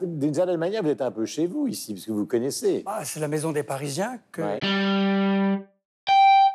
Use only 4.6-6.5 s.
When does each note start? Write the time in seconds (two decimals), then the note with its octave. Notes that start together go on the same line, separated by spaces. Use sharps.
4.63 G3
6.09 G5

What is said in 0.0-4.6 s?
D'une certaine manière, vous êtes un peu chez vous ici, parce que vous connaissez. Ah, c'est la maison des Parisiens que Ouais.